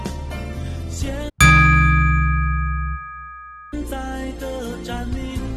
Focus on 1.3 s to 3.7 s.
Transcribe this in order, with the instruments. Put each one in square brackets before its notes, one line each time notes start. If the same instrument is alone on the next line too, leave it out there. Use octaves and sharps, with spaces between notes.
[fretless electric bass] C2 D#3 [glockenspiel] D#6 G#6 D7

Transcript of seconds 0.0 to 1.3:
现